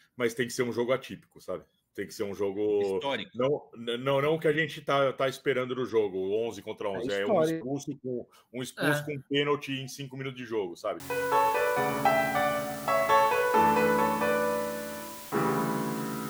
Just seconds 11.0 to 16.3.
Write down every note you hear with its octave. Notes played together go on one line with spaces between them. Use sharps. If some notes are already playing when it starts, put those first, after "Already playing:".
Already playing: F#2 C#3
B4
A4 C#5
B4 D5
E1 D2 C#3 D5 F#5
E5 G5
D5 F#5
C#5 E5
A4 C#5
B4
F#2 E3 A3 D4 A4
B4
A4 C#5
B4 D5
D2 C#3 E3 G3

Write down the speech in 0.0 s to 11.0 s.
Mas tem que ser um jogo atípico, sabe? Tem que ser um jogo. Histórico. Não, não, não que a gente tá, tá esperando no jogo, 11 contra 11. É, é um expulso, com, um expulso é. com pênalti em 5 minutos de jogo, sabe?